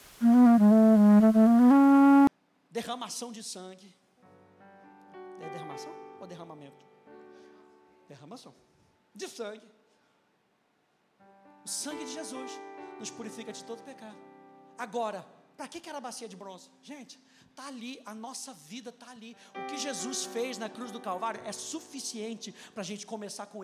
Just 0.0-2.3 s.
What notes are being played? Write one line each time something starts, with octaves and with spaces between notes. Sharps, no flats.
A#3
B3
A#3
G#3
A3
G#3
A3
A3
A#3
B3
C#4